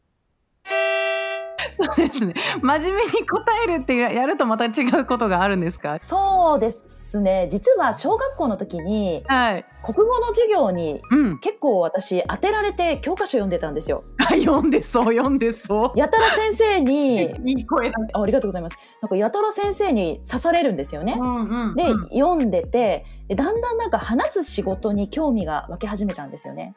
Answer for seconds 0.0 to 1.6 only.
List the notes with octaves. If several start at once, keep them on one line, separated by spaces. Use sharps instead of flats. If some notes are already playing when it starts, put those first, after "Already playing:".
G4 E5